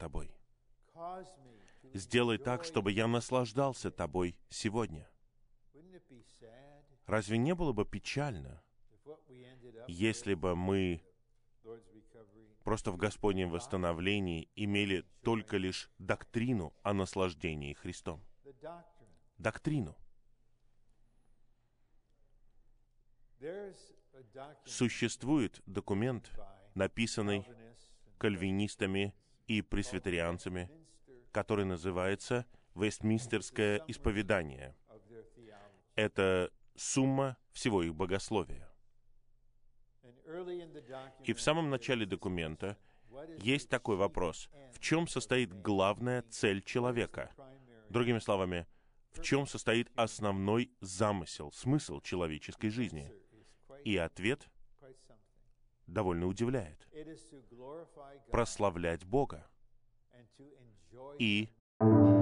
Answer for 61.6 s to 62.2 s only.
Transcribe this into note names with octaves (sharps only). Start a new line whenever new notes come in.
A2
G2